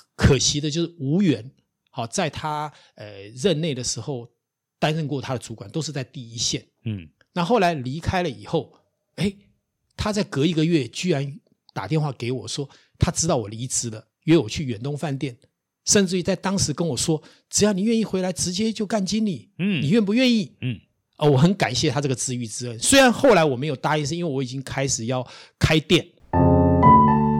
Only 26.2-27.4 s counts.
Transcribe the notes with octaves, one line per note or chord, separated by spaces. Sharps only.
F2 C#3 A5
D2 D3 B5
A5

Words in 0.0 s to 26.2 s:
可惜的就是无缘，好，在他呃任内的时候。担任过他的主管，都是在第一线。嗯，那后来离开了以后，哎，他在隔一个月居然打电话给我说，他知道我离职了，约我去远东饭店，甚至于在当时跟我说，只要你愿意回来，直接就干经理。嗯，你愿不愿意？嗯，哦，我很感谢他这个知遇之恩。虽然后来我没有答应，是因为我已经开始要开店，